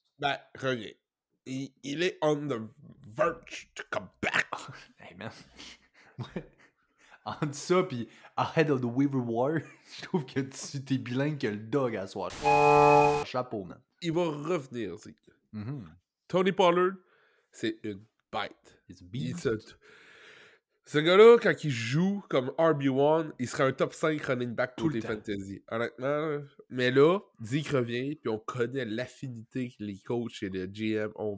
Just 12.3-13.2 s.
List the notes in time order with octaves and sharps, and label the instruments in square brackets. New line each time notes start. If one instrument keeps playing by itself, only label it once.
[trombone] D3 [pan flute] G#5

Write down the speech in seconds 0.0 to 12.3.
Ben, reviens. Il, il est on the verge to come back. Hey man. Entre ça puis Ahead of the Weaver War, je trouve que tu t'es bilingue que le dog à soi.